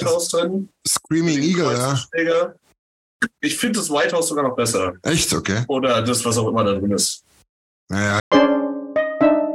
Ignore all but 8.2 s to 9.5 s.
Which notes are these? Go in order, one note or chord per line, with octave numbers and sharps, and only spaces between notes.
C#4 D4 G#4 C5 D5 C6
D#5
D4 D#4 E5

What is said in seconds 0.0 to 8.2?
House drin. Screaming Eagle, ja. Ich finde das White House sogar noch besser. Echt? Okay. Oder das, was auch immer da drin ist. Naja,